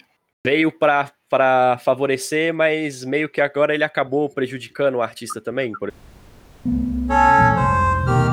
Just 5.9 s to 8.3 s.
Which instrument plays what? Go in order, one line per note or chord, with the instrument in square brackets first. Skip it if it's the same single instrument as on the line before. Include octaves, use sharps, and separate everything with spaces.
[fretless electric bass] C2 A3 B3
[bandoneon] C#4 A4 C#5
[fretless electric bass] A#1 E2 A3
[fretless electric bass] F1 C2 G#2 [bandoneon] C5
[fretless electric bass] D#2 B2 A3 [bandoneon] D#3 G4 F6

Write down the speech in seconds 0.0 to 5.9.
veio para para favorecer, mas meio que agora ele acabou prejudicando o artista também, por